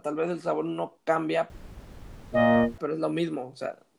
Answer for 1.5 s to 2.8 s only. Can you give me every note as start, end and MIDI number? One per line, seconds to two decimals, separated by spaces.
2.34 2.64 46
2.34 2.64 75